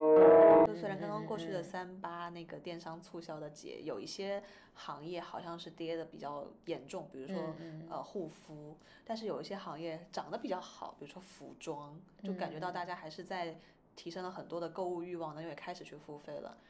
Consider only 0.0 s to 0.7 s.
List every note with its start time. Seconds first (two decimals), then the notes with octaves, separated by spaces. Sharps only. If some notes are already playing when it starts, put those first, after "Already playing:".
Already playing: D#3
0.16 E3 F#3
0.41 G#3
0.50 D#3